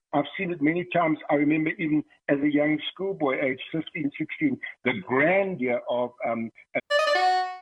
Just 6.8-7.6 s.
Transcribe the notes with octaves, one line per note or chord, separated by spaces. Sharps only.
D5
D#5
D5
F#4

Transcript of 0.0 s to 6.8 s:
I've seen it many times. I remember even as a young schoolboy, age 15, 16, the grandeur of um, a